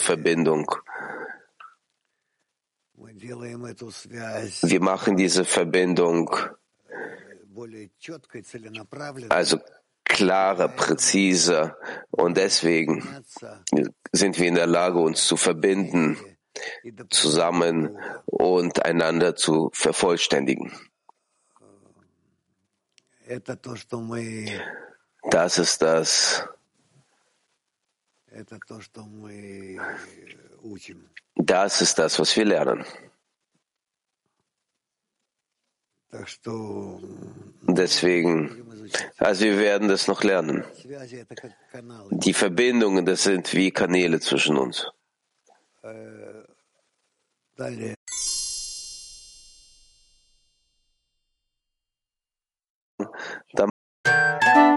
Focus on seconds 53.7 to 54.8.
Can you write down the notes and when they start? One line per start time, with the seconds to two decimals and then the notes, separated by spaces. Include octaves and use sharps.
54.05 D3 D#3 G6
54.42 B3 A5 G#6
54.54 D4 E5